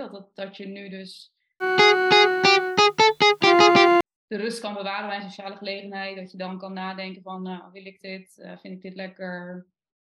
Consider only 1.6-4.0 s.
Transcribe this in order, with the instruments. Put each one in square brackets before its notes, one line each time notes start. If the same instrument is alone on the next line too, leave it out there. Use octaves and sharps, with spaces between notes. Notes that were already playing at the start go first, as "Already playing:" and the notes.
Already playing: [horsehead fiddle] F#4
[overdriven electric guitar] G#4
G#4
G4
G#4
A4
G#4
[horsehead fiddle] F4 [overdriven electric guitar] G4
[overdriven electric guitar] G#4
G4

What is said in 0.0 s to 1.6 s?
Dat, dat, dat je nu dus